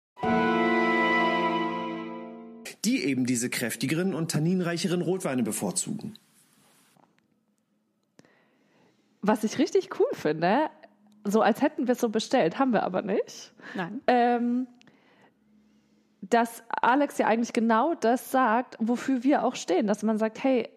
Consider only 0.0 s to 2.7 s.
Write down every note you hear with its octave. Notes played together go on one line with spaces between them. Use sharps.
F3 A#3 E4 A4 F#5 B5